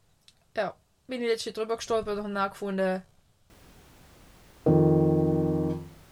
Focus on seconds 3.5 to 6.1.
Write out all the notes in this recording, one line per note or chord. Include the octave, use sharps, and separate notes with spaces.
F2 D#3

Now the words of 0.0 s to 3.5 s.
Ja, bin ich letztens drüber gestolpert und habe gefunden,